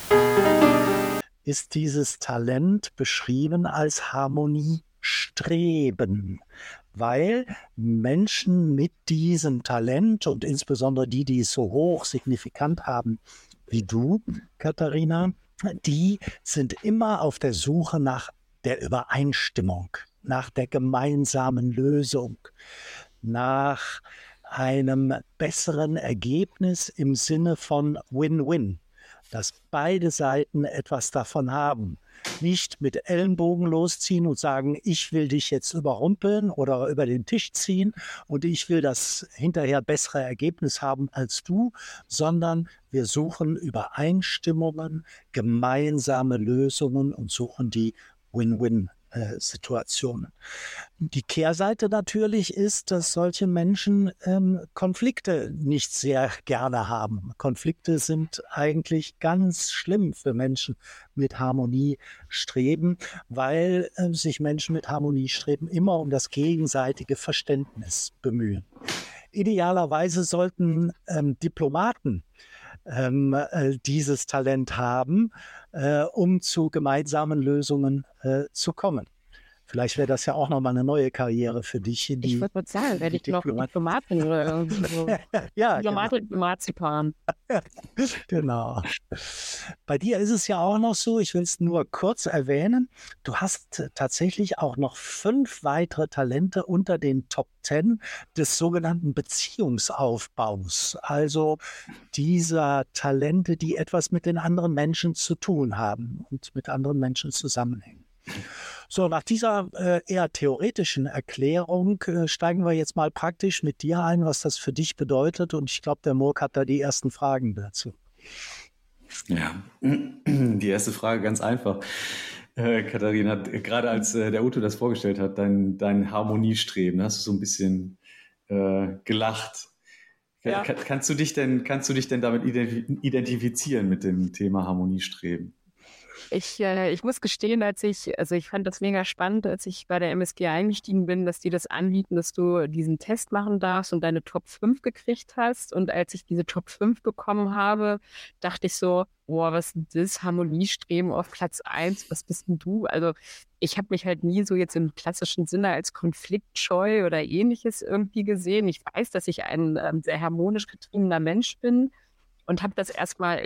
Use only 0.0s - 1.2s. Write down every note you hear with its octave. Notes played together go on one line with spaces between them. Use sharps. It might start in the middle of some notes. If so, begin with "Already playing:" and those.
B2 G#4
G3
D#4
B2 D4
G3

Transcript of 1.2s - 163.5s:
ist dieses Talent beschrieben als Harmonie streben, weil Menschen mit diesem Talent und insbesondere die, die es so hoch signifikant haben wie du, Katharina, die sind immer auf der Suche nach der Übereinstimmung, nach der gemeinsamen Lösung, nach einem besseren Ergebnis im Sinne von Win-Win dass beide Seiten etwas davon haben. Nicht mit Ellenbogen losziehen und sagen, ich will dich jetzt überrumpeln oder über den Tisch ziehen und ich will das hinterher bessere Ergebnis haben als du, sondern wir suchen Übereinstimmungen, gemeinsame Lösungen und suchen die Win-Win Situationen. Die Kehrseite natürlich ist, dass solche Menschen ähm, Konflikte nicht sehr gerne haben. Konflikte sind eigentlich ganz schlimm für Menschen mit Harmonie streben, weil äh, sich Menschen mit Harmonie streben immer um das gegenseitige Verständnis bemühen. Idealerweise sollten ähm, Diplomaten ähm, äh, dieses Talent haben, äh, um zu gemeinsamen Lösungen äh, zu kommen. Vielleicht wäre das ja auch nochmal eine neue Karriere für dich. Die, ich würde mal sagen, werde ich noch Diplomatin oder irgendwie so. ja, Diplomatin genau. Marzipan. genau. Bei dir ist es ja auch noch so, ich will es nur kurz erwähnen, du hast tatsächlich auch noch fünf weitere Talente unter den Top Ten des sogenannten Beziehungsaufbaus. Also dieser Talente, die etwas mit den anderen Menschen zu tun haben und mit anderen Menschen zusammenhängen. So, nach dieser äh, eher theoretischen Erklärung äh, steigen wir jetzt mal praktisch mit dir ein, was das für dich bedeutet. Und ich glaube, der Murk hat da die ersten Fragen dazu. Ja, die erste Frage ganz einfach. Äh, Katharina, gerade als äh, der Uto das vorgestellt hat, dein, dein Harmoniestreben, hast du so ein bisschen äh, gelacht. Ja. Kann, kannst du dich denn, kannst du dich denn damit identifizieren mit dem Thema Harmoniestreben? Ich, äh, ich muss gestehen, als ich, also ich fand das mega spannend, als ich bei der MSG eingestiegen bin, dass die das anbieten, dass du diesen Test machen darfst und deine Top 5 gekriegt hast. Und als ich diese Top 5 bekommen habe, dachte ich so, boah, was ist das? Harmoniestreben auf Platz 1, was bist denn du? Also ich habe mich halt nie so jetzt im klassischen Sinne als konfliktscheu oder ähnliches irgendwie gesehen. Ich weiß, dass ich ein ähm, sehr harmonisch getriebener Mensch bin und habe das erstmal,